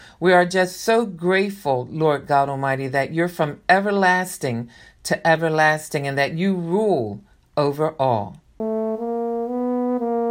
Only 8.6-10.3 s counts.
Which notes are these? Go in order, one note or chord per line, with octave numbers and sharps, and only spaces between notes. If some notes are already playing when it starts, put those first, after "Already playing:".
Already playing: A3
A#3
B3
A#3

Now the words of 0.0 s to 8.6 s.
We are just so grateful, Lord God Almighty, that you're from everlasting to everlasting and that you rule over all.